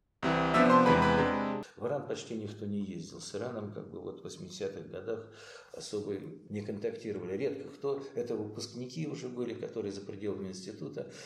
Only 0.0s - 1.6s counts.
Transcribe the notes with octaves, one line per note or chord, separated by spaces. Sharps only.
C2 C3 E3
C3 F3 B3 D4 E5 E6
C5 C6
E2 C3 E3 G#3 B4 B5
B4 B5
C3 G#3 D4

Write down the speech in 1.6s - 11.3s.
В Иран почти никто не ездил. С Ираном как бы вот в 80-х годах особо не контактировали. Редко кто. Это выпускники уже были, которые за пределами института.